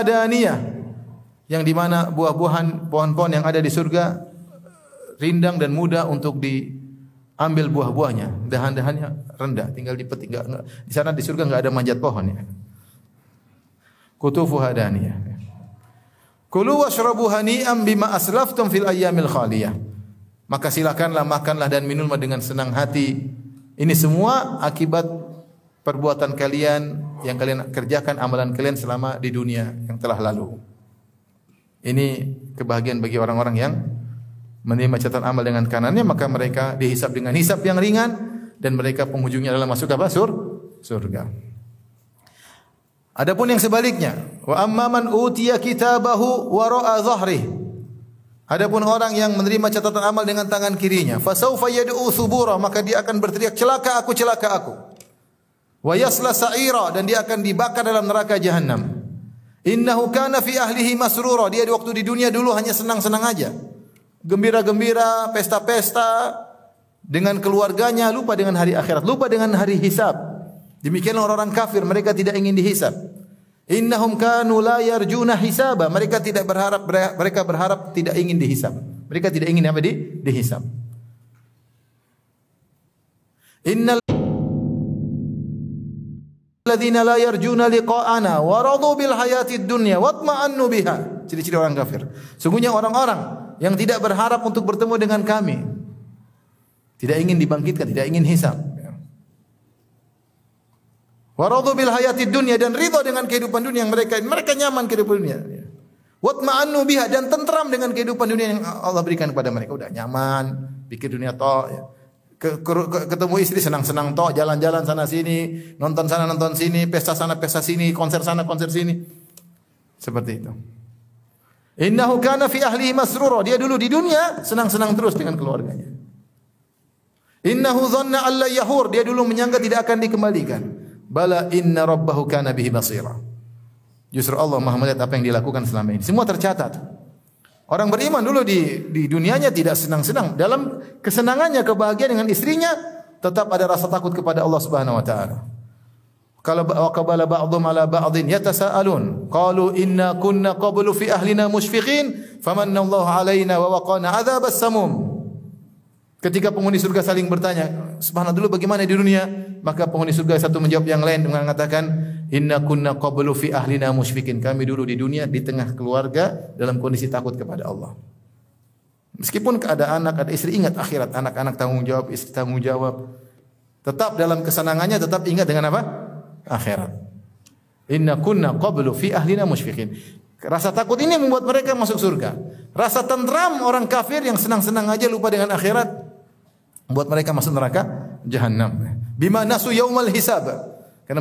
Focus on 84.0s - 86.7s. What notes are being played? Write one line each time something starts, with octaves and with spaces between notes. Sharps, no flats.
D1 G1 E2 D#3